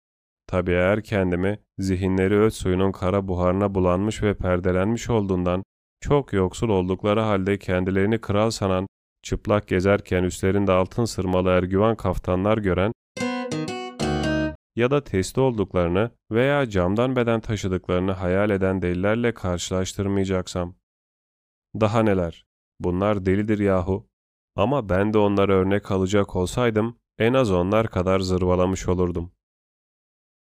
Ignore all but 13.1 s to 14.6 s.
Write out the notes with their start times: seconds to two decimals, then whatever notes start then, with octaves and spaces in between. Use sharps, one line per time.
13.17 B3 C5
13.51 D#3
13.68 F#4
14.00 D2 D#3 F#4
14.23 D#4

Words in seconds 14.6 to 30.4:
ya da testi olduklarını veya camdan beden taşıdıklarını hayal eden delilerle karşılaştırmayacaksam. Daha neler? Bunlar delidir yahu. Ama ben de onlara örnek alacak olsaydım en az onlar kadar zırvalamış olurdum.